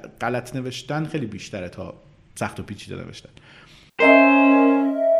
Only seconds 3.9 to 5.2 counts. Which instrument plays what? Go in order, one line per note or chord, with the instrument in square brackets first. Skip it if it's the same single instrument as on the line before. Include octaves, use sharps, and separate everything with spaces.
[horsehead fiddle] C#4 [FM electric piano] A#4 D#5 E5 [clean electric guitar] C5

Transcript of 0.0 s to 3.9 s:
غلط نوشتن خیلی بیشتره تا سخت و پیچیده نوشتن.